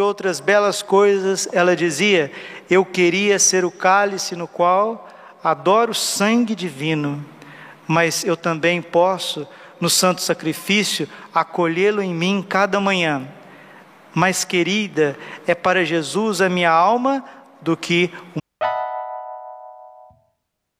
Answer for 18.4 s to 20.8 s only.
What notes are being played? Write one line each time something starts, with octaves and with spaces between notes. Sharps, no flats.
D#5 E5 F#5 A5 B5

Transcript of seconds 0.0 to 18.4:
outras belas coisas, ela dizia: Eu queria ser o cálice no qual adoro o sangue divino, mas eu também posso, no santo sacrifício, acolhê-lo em mim cada manhã. Mais querida é para Jesus a minha alma do que o